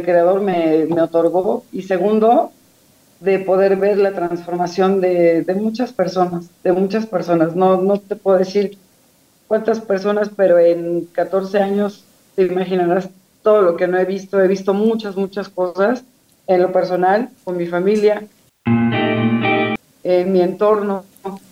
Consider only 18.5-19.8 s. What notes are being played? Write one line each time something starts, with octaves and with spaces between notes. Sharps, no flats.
A#2
A3 D#4 G4
A#2
A3 D#4 G4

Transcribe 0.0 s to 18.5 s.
Creador me, me otorgó y segundo, de poder ver la transformación de, muchas personas, de muchas personas. No, no te puedo decir cuántas personas, pero en 14 años te imaginarás todo lo que no he visto. He visto muchas, muchas cosas en lo personal, con mi familia,